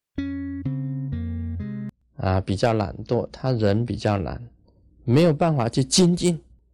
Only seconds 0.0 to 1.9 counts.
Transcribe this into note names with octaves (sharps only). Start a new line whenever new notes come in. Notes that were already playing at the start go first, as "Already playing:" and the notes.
F2 C#4
C#3 C4
F2 A#3
C3 G#3